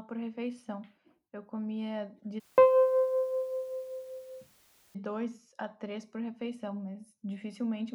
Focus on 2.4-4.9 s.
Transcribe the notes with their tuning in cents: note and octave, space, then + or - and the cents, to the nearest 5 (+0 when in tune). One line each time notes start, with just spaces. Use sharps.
C5 -15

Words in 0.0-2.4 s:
por refeição. Eu comia de